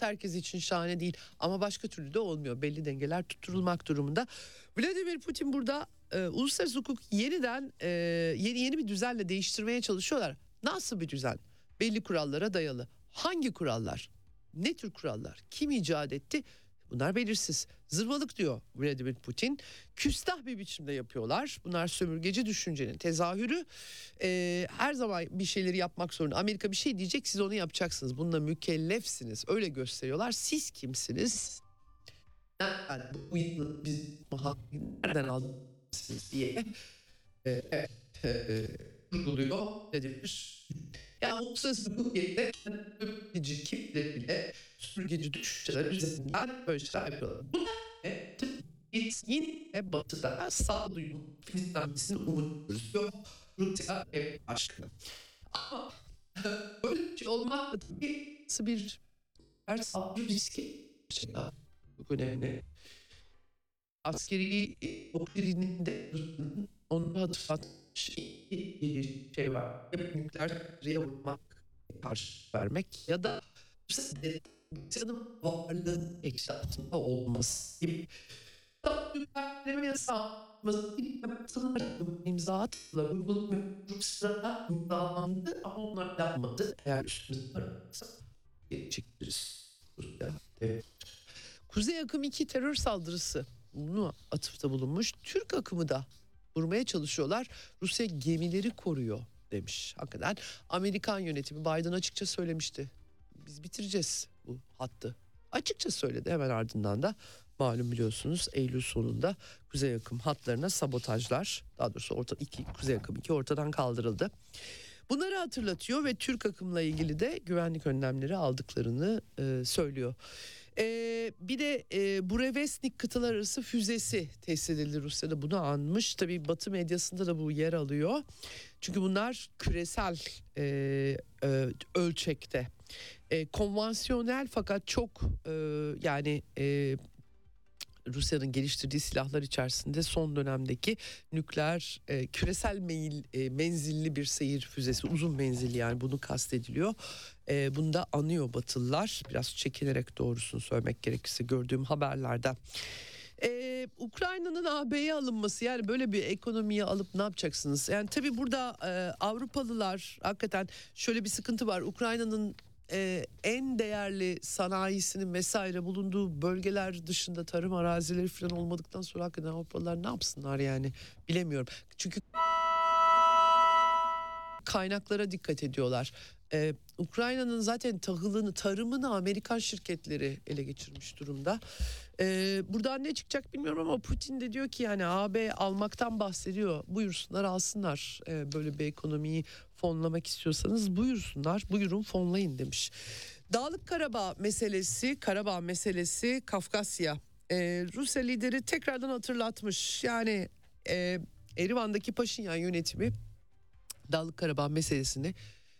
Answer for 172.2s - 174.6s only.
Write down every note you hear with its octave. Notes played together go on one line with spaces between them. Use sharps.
E5 B5